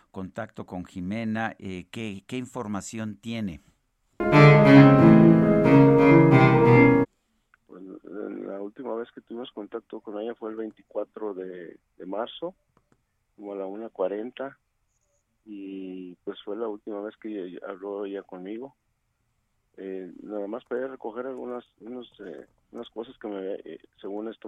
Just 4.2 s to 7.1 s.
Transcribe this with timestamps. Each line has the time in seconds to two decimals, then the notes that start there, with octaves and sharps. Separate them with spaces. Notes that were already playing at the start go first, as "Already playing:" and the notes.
Already playing: G#3 F4
4.32 D3 G#3
4.55 G#3
4.65 C#3
4.76 C4
4.99 A2 E3
5.21 E3
5.42 G#3
5.64 C#3 A#3
5.87 A#3
5.98 C#3
6.09 E3
6.31 C3 G3
6.54 A#3
6.64 B2
6.75 C#4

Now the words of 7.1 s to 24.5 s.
Pues la última vez que tuvimos contacto con ella fue el 24 de, marzo, como a la 1.40, y pues fue la última vez que habló ella conmigo. Eh, nada más para recoger algunas unos, eh, unas cosas que me, eh, según esto